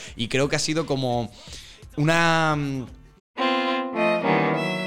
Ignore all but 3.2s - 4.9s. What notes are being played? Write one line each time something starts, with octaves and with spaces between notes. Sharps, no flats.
B3 C4 F4
F3 A3 D#5
D#3 E3 G3 A#3 B3 C#4
F#3 E5